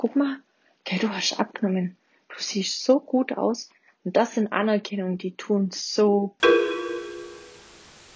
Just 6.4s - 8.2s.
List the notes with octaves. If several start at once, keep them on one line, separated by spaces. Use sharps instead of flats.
E4 F4 G#4 A#4 B4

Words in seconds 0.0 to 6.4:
guck mal, okay, du hast abgenommen, du siehst so gut aus. Und das sind Anerkennungen, die tun so